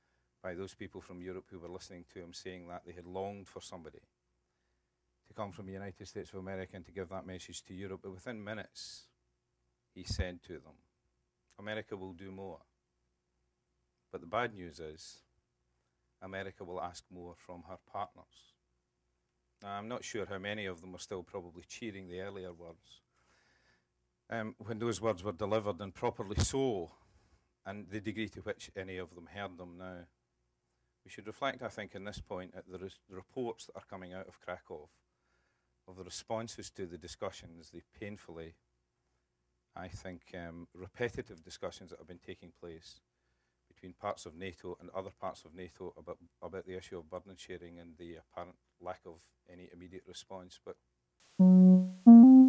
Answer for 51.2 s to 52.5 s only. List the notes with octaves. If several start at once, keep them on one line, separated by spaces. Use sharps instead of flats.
F#3
A#3
C4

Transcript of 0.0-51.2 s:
by those people from Europe who were listening to him saying that they had longed for somebody to come from the United States of America and to give that message to Europe. But within minutes, he said to them, America will do more. But the bad news is, America will ask more from her partners. Now, I'm not sure how many of them were still probably cheering the earlier words. Um, when those words were delivered, and properly so, and the degree to which any of them heard them now. We should reflect, I think, in this point at the, the reports that are coming out of Krakow of the responses to the discussions, the painfully, I think, um, repetitive discussions that have been taking place between parts of NATO and other parts of NATO about, about the issue of burden sharing and the apparent lack of any immediate response. But